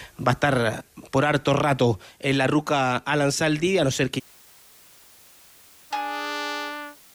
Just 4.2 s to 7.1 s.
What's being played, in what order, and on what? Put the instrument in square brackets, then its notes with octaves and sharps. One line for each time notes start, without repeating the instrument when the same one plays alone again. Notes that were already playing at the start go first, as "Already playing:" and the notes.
[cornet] D4 [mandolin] G#4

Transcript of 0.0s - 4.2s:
va a estar por harto rato en la ruca Alan Saldivia, a no ser que